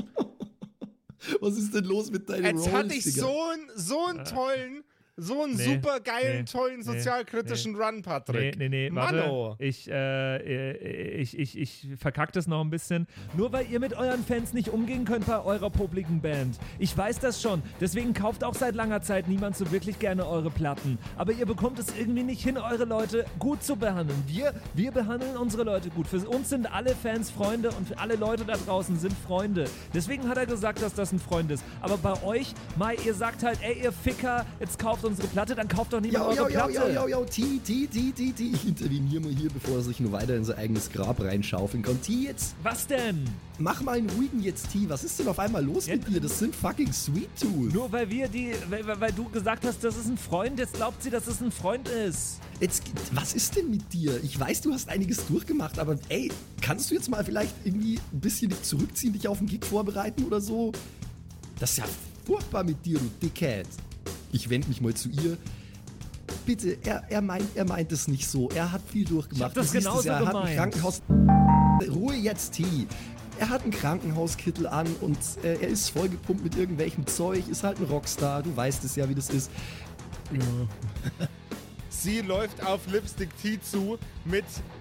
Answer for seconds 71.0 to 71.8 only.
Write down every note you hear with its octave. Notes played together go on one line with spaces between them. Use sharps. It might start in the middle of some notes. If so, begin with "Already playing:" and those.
D2 D3 G3 A#3
G5
A#5